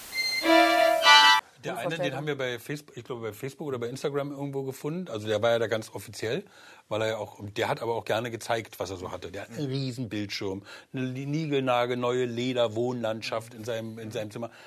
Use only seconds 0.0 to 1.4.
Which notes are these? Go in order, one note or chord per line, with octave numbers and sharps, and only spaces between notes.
C7
E4 D5 F5
A5 B5 D6 E6 F#6 G6